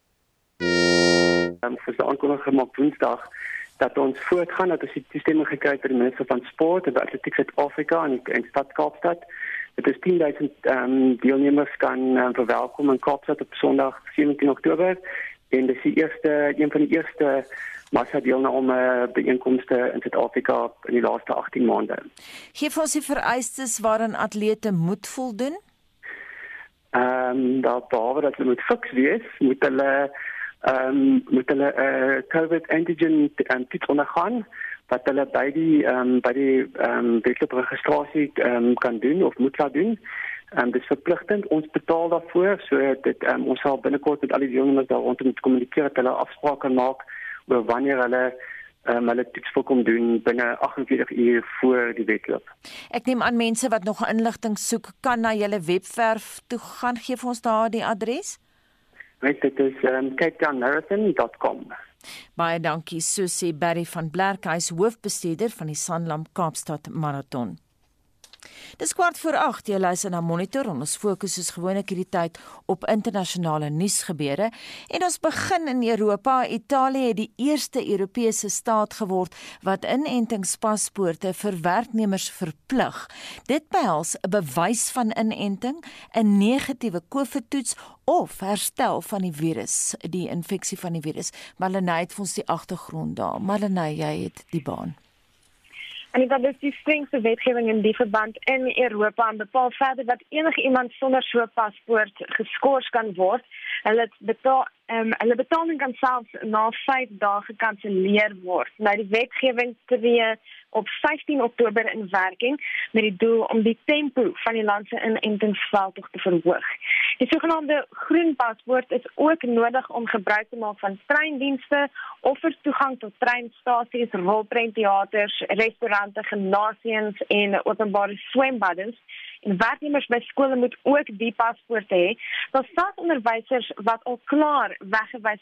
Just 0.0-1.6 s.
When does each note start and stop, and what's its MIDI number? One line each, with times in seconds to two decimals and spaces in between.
0.62 1.49 41
0.62 1.45 70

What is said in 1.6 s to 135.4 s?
um, vir die aankondiging gemaak Woensdag dat ons voortgaan dat ons die toestemming gekry het by die minister van sport en atletiek Suid-Afrika in die stad Kaapstad Dit is 10000 ehm um, deelnemers kan um, verwelkom in Kaapstad op Sondag 17 Oktober en dis die eerste een van die eerste massa deelname uh, byeenkomste in Suid-Afrika in die laaste 18 maande. Geef ons die vereistes waaraan atlete moet voldoen. Ehm um, daar behalwe dat hulle moet fiks wees, moet hulle ehm um, moet hulle 'n uh, COVID antigen um, toets ondergaan wat hulle by die ehm um, by die ehm um, wedlopregistrasie ehm um, kan doen of moet laat doen. Ehm um, dit is verpligtend ons betaal daarvoor so dit ehm um, ons sal binnekort met al die deelnemers daar rondom te kommunikeer dat hulle afsprake maak oor wanneer hulle um, hulle toets wil kom doen binne 48 uur voor die wedloop. Ek neem aan mense wat nog inligting soek kan na julle webwerf toe gaan gee vir ons daardie adres. Net dit is um, capetownmarathon.com. Baie dankie Susie Berry van Blerkhuis hoofbestuurder van die Sanlam Kaapstad Marathon. Dis kwart voor 8 jy luister na Monitor en ons fokus is gewoonlik hierdie tyd op internasionale nuusgebeure en ons begin in Europa. Italië het die eerste Europese staat geword wat inentingspaspoorte vir werknemers verplig. Dit behels 'n bewys van inenting, 'n negatiewe COVID-toets of herstel van die virus, die infeksie van die virus. Marlenae het vir ons die agtergrond daar. Marlenae, jy het die baan. En dit is die strengste wetgewing in die verband in Europa en bepaal verder dat enige iemand sonder so 'n paspoort geskort kan word. Hulle betaal ehm um, hulle betaling kan selfs na 5 dae gekanselleer word. Nou die wetgewing tree op 15 Oktober in werking met die doel om die tempo van die land se inentingsveldtog te verhoog. Die sogenaamde groen paspoort is ook nodig om gebruik te maak van treindienste of vir toegang tot treinstasies, rolprentteaters, restaurante, gimnasiums en openbare swembaddens En werknemers by skole moet ook die paspoort hê. Daar staan onderwysers wat al klaar weggewys